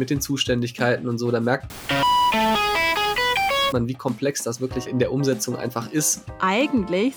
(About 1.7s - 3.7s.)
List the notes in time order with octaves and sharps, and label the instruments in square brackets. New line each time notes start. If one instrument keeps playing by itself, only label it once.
[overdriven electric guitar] C#3
B5
A3
G#4
E4
G#4
B4
G5
C#5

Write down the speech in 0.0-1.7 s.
mit den Zuständigkeiten und so, dann merkt